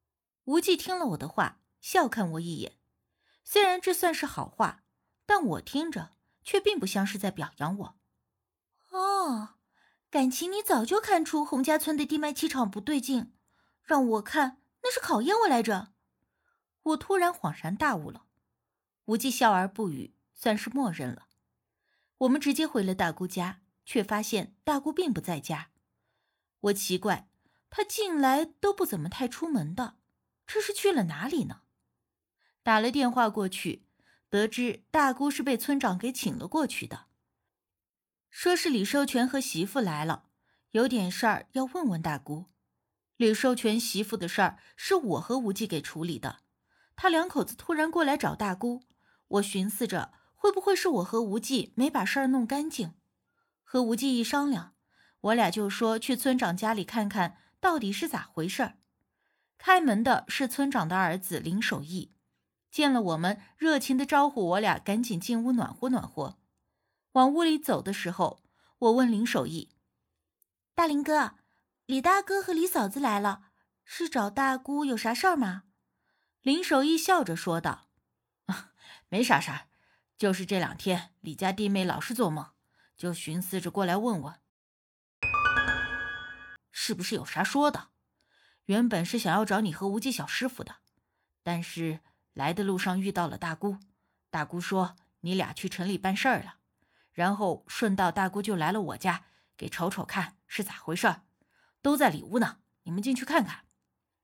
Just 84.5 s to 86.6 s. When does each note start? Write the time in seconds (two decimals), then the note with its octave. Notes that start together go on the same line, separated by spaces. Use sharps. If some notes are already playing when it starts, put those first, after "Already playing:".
85.23 D#7
85.34 D6
85.45 F#6
85.57 G#6
85.68 G#6